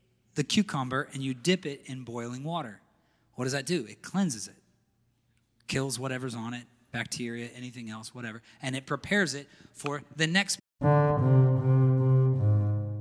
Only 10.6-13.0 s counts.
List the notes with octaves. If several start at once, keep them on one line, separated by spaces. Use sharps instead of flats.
D3
C3
C3
C3
G#2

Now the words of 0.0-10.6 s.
the cucumber and you dip it in boiling water. What does that do? It cleanses it, kills whatever's on it, bacteria, anything else, whatever, and it prepares it for the next